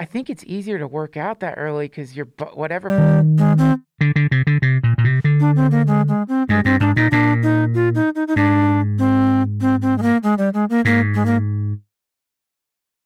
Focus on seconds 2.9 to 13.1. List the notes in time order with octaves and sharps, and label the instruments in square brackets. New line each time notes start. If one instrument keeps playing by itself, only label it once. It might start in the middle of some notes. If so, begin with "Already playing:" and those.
Already playing: [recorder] G3
[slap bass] D#3
[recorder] G#3
C4
[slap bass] D3
D3
C3
D3
C3
A#2
A#2
C3
D3
[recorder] D4
C4
A#3
G#3
G#3
C4
[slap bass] G2 [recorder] G#3
[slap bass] G2 [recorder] C4
[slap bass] G#2 [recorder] D4
[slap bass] A#2 [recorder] D#4
[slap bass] A#2 [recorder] D4
[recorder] D#4
F4
D#4
D#4
D#4
[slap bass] G#2 [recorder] D4
[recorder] C4
C4
C4
G#3
A#3
G#3
G3
G#3
A#3
[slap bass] G#2 [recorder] A#3
[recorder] G#3
A#3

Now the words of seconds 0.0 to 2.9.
think it's easier to work out that early because your whatever